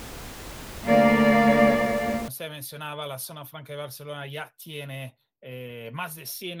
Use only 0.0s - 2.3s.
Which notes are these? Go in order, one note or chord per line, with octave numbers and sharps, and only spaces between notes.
D2 A#3 D5 F5